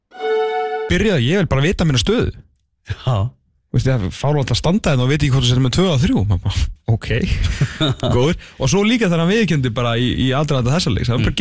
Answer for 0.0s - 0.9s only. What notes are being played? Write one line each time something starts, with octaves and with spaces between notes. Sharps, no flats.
A4 F#5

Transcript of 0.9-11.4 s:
byrjað, ég vil bara vita minna stöðu. Já. Veist, ég fálu alltaf að standa hérna og veit ekki hvort þú setjum með 2 og 3 Maður bara, ok, góður. Og svo líka þegar hann viðkjöndi bara í, í aðdraðanda þessa leik, það var bara